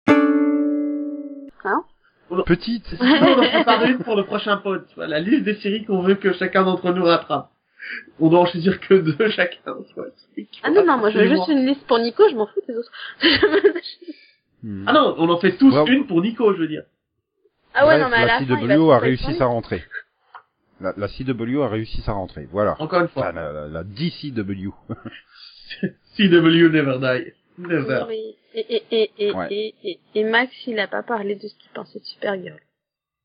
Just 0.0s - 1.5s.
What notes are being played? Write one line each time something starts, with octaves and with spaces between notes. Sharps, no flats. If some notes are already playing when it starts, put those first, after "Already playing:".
C#4 D4 A4 D5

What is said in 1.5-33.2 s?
Hein Petite. sinon on en prépare une pour le prochain pod. Tu vois, la liste des séries qu'on veut que chacun d'entre nous rattrape. On doit en choisir que deux chacun. Ah non, non, moi je veux juste une liste pour Nico, je m'en fous des autres. Hmm. Ah non, on en fait tous Bravo. une pour Nico, je veux dire. ah ouais, Bref, non, mais à la la fin, il va CW a réussi sa rentrée. La, la CW a réussi sa rentrée, voilà. Encore une fois. Enfin, la, la, la DCW. CW Never Die. Never. Oui. Et, et, et, et, Ouais. et, et, et Max, il a pas parlé de ce qu'il pensait de Supergirl.